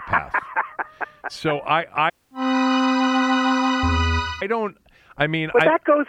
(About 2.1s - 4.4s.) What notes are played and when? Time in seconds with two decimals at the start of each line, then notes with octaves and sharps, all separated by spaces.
2.33 C4 B5 D#6 F#6
3.83 E2